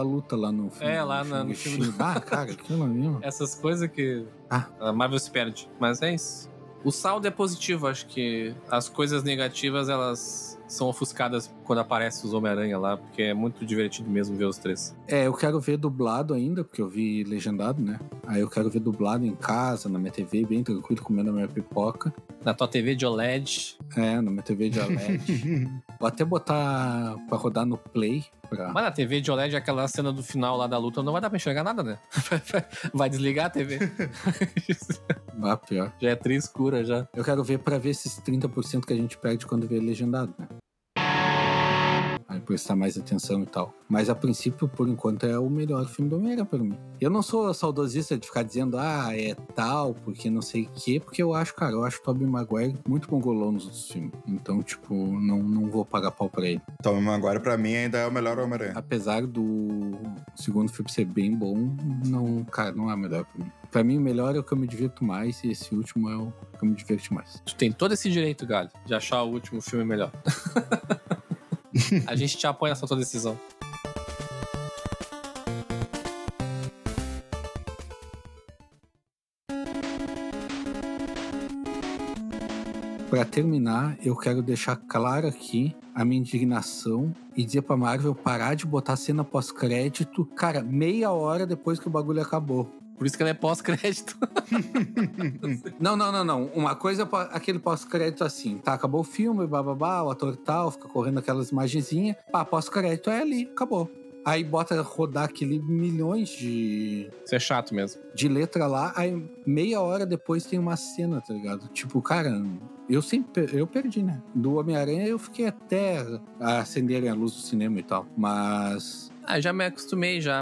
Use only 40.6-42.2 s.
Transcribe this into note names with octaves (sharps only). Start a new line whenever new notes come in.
D3 F#3